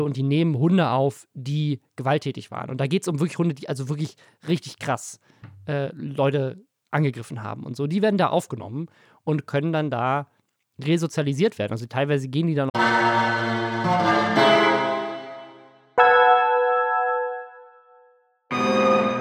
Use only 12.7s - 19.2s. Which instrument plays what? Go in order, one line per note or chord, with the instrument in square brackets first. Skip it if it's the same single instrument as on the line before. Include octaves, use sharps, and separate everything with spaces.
[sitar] A2
F3
G#2
C3 G#3 E4
[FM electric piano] B4 F#5 A5 E6 G#6
[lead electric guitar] G#2 B2 [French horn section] C4 G4 C5 [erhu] D#6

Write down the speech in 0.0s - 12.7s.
und die nehmen Hunde auf, die gewalttätig waren. Und da geht es um wirklich Hunde, die also wirklich richtig krass äh, Leute angegriffen haben und so. Die werden da aufgenommen und können dann da resozialisiert werden. Also teilweise gehen die dann